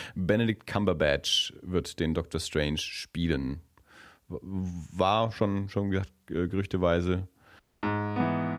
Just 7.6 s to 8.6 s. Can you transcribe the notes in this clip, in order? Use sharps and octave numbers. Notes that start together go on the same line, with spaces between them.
G#2
E3 B3